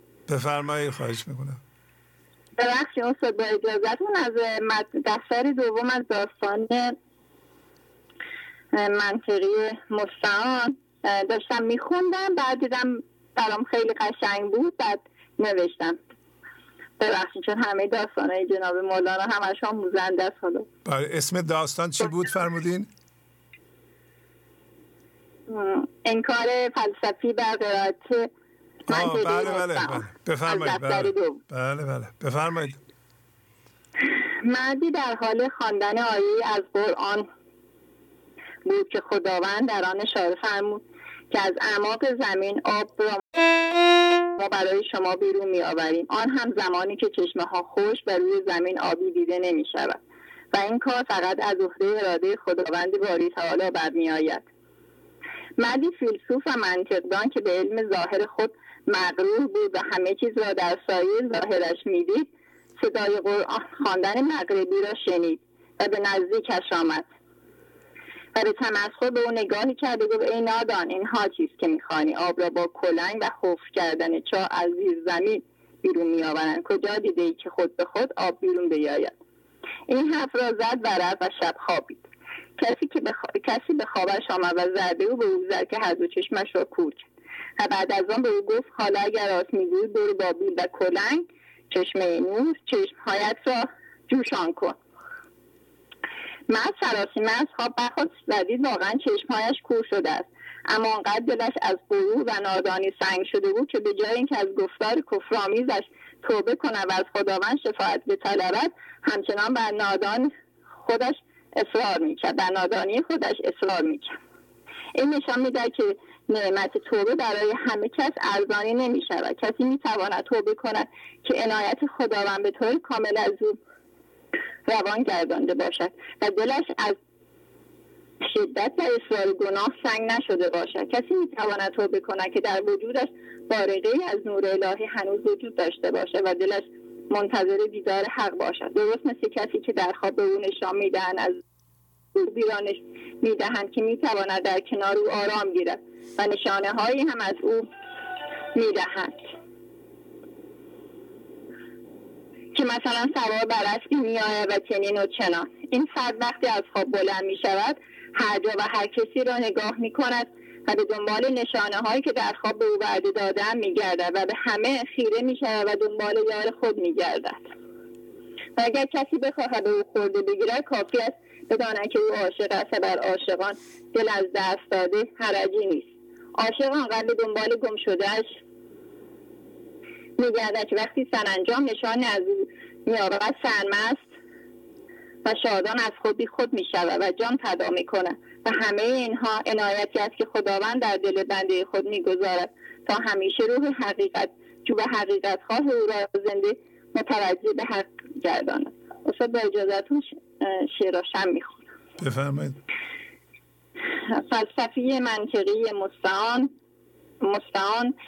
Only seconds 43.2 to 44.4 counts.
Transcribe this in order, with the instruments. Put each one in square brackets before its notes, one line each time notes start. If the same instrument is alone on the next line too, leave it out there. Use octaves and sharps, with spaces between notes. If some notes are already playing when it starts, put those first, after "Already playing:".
[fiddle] E4
F4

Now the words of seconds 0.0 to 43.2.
بفرمایید خواهش می‌کنم. ببخشید استاد با اجازتون از دفتر دوم از داستان منطقی مستعان داشتم میخوندم بعد دیدم برام خیلی قشنگ بود. بعد نوشتم. ببخشید چون همه داستان های جناب مولانا همش هم موزنده است. حالا. بله اسم داستان چی بود فرمودین؟ انکار فلسفی بر قرائت بله بله بله. بفرمایید بله. بله بله. بفرمایید. مردی در حال خواندن آیه از قرآن بود که خداوند در آن اشاره فرمود. که از اعماق زمین آب را